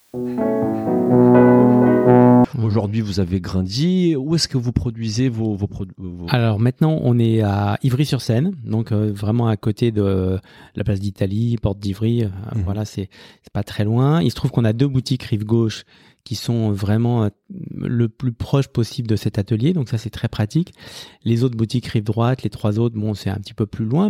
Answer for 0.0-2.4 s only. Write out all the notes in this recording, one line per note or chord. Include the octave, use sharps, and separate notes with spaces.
B2
A3 C#4
A2
F#3 B3 D#4
B2 F#3
C#4 G#4 B4 D#5
G#3
D#4 F#4 B4
B2 F#3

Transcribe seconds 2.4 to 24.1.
Aujourd'hui, vous avez grandi. Où est-ce que vous produisez vos, vos produits Alors maintenant, on est à Ivry-sur-Seine, donc euh, vraiment à côté de la place d'Italie, porte d'Ivry. Mhm. Voilà, c'est pas très loin. Il se trouve qu'on a deux boutiques rive gauche qui sont vraiment euh, le plus proche possible de cet atelier, donc ça c'est très pratique. Les autres boutiques rive droite, les trois autres, bon c'est un petit peu plus loin,